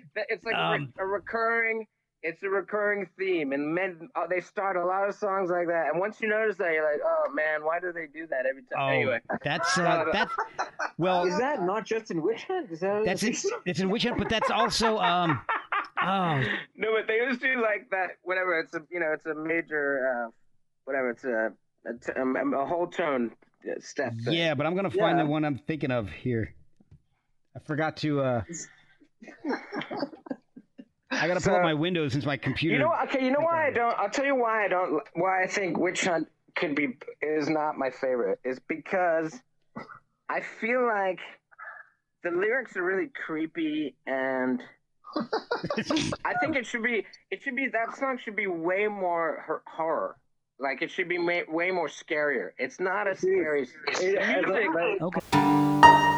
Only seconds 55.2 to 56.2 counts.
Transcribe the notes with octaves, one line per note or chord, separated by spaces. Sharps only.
D3 G3 A#3
A#5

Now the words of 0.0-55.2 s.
It's like a, Um, re- a recurring. It's a recurring theme, and men oh, they start a lot of songs like that. And once you notice that, you're like, oh man, why do they do that every time? Oh, Anyway, that's uh, that's well, Is that not just in Witch Hunt? Is that that's in, it's in Witch Hunt, but that's also um, oh, no, but they always do like that. Whatever, it's a you know, it's a major, uh, whatever, it's a a, t- um, a whole tone step. Thing. yeah, but I'm gonna find Yeah. the one I'm thinking of here. I forgot to. uh I gotta pull up my windows since my computer. You know, okay. You know why I don't? I'll tell you why I don't. Why I think Witch Hunt could be is not my favorite is because I feel like the lyrics are really creepy and. I think it should be. It should be that song should be way more horror. Like it should be ma- way more scarier. It's not a scary. It- The music, like, Okay.